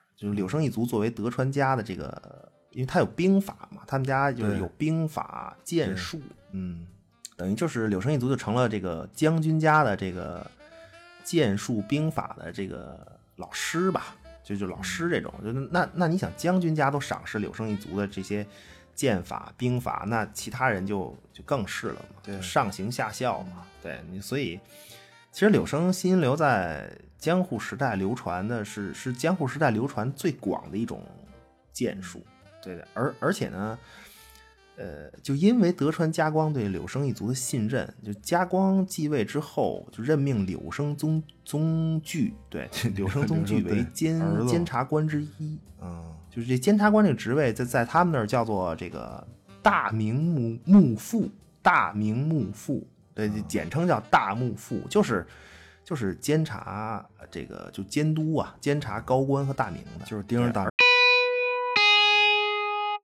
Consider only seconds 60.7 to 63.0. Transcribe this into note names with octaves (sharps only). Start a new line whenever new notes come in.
B4
G#4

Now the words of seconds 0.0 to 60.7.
就是柳生一族作为德川家的这个，因为他有兵法嘛，他们家就是有兵法剑术，嗯，等于就是柳生一族就成了这个将军家的这个剑术兵法的这个老师吧，就就老师这种，就那那你想将军家都赏识柳生一族的这些剑法兵法，那其他人就就更是了嘛，对，上行下效嘛，对你所以。其实柳生新音流在江户时代流传的是是江户时代流传最广的一种剑术，对的。而而且呢，呃，就因为德川家光对柳生一族的信任，就家光继位之后，就任命柳生宗宗矩，对柳生宗矩为监监察官之一。嗯，就是这监察官这个职位，在在他们那儿叫做这个大名幕幕副，大名幕副。对，简称叫大幕副，就是就是监察这个就监督啊，监察高官和大名的，就是盯着大名的。